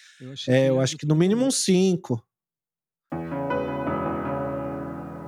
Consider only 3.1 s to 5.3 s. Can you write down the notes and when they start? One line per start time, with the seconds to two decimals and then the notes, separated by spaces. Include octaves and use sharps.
3.12 E2
3.31 C#3
3.50 E1 B4
3.68 C#3
3.87 E1
4.06 E2
4.25 C#3